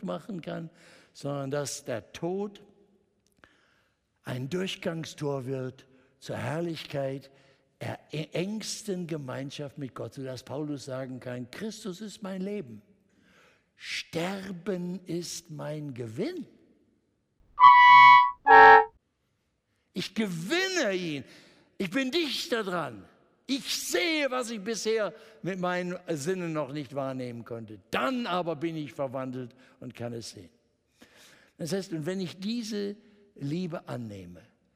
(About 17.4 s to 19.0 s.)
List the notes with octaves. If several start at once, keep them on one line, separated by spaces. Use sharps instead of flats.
B5 C#6
C#4 A4 G5 G#5 A#5